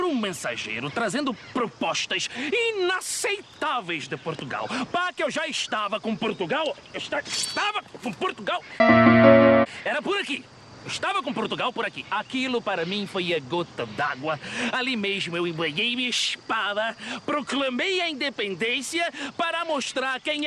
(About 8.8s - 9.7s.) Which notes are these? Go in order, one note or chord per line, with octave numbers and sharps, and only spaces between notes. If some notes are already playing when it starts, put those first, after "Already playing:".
Already playing: A#3 E5
A#2
A#2
C#4
C#4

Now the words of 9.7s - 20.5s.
Era por aqui. Estava com Portugal por aqui. Aquilo para mim foi a gota d'água. Ali mesmo eu embanhei minha espada, proclamei a independência para mostrar quem